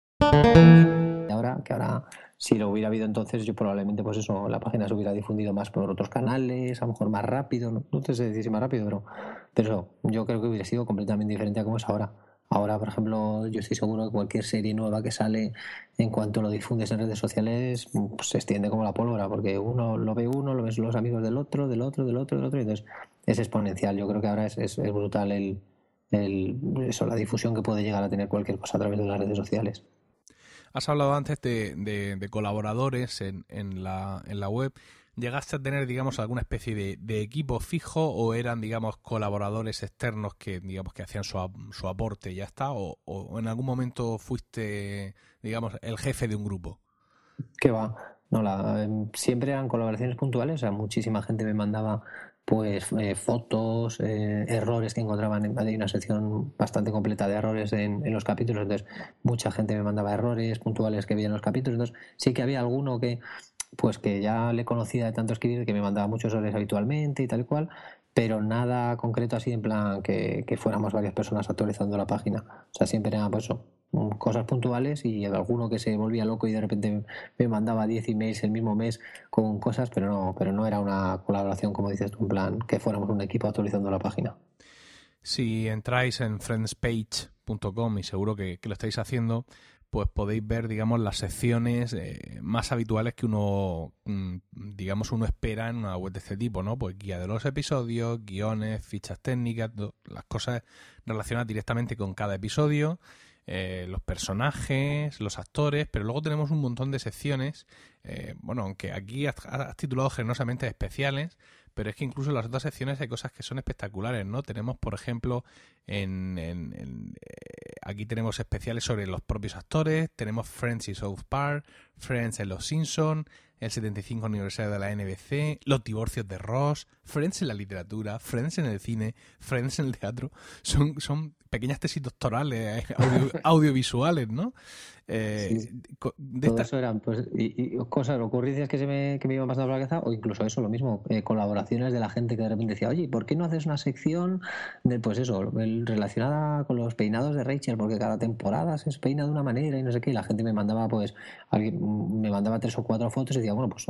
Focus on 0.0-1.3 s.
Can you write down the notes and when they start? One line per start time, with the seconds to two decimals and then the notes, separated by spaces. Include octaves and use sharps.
0.21 D4
0.33 D3
0.44 A#3
0.55 E3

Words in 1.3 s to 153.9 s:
ahora, que ahora si lo hubiera habido entonces, yo probablemente pues eso, la página se hubiera difundido más por otros canales, a lo mejor más rápido, no, te sé decir si más rápido, pero, pero yo creo que hubiera sido completamente diferente a como es ahora. Ahora, por ejemplo, yo estoy seguro que cualquier serie nueva que sale, en cuanto lo difundes en redes sociales, pues se extiende como la pólvora, porque uno lo ve uno, lo ves los amigos del otro, del otro, del otro, del otro, y entonces es exponencial. Yo creo que ahora es, es brutal el, el, eso, la difusión que puede llegar a tener cualquier cosa a través de las redes sociales. Has hablado antes de, de, colaboradores en, en, la, en la web. ¿Llegaste a tener, digamos, alguna especie de, de, equipo fijo o eran, digamos, colaboradores externos que, digamos, que hacían su, su aporte y ya está? O, o, en algún momento fuiste, digamos, el jefe de un grupo? Que va. No, la, em, siempre eran colaboraciones puntuales. O sea, muchísima gente me mandaba pues eh, fotos, eh, errores que encontraban. Hay una sección bastante completa de errores en, en, los capítulos, entonces mucha gente me mandaba errores puntuales que veía en los capítulos. Entonces sí que había alguno que, pues que ya le conocía de tanto escribir que me mandaba muchos errores habitualmente y tal y cual, pero nada concreto así en plan que, que fuéramos varias personas actualizando la página. O sea, siempre era pues eso, cosas puntuales y alguno que se volvía loco y de repente me mandaba 10 emails el mismo mes con cosas, pero no, pero no era una colaboración, como dices en plan que fuéramos un equipo actualizando la página. Si entráis en friendspage.com y seguro que, lo estáis haciendo, pues podéis ver, digamos, las secciones eh, más habituales que uno, mm, digamos, uno espera en una web de este tipo, ¿no? Pues guía de los episodios, guiones, fichas técnicas, las cosas relacionadas directamente con cada episodio eh, los personajes, los actores, pero luego tenemos un montón de secciones, eh, bueno, aunque aquí has, titulado generosamente especiales, pero es que incluso en las otras secciones hay cosas que son espectaculares, ¿no? Tenemos, por ejemplo, en, eh, aquí tenemos especiales sobre los propios actores, tenemos Friends y South Park, Friends en Los Simpsons, el 75 aniversario de la NBC, los divorcios de Ross, Friends en la literatura, Friends en el cine, Friends en el teatro. Son, son pequeñas tesis doctorales eh, audiovisuales, ¿no? Eh, Todo eso eran pues, y, cosas, ocurrencias que se me, que me iban pasando por la cabeza, o incluso eso, lo mismo, eh, colaboraciones de la gente que de repente decía, oye, ¿por qué no haces una sección de, pues eso, relacionada con los peinados de Rachel? Porque cada temporada se peina de una manera y no sé qué, y la gente me mandaba, pues, me mandaba tres o cuatro fotos y decía, bueno, pues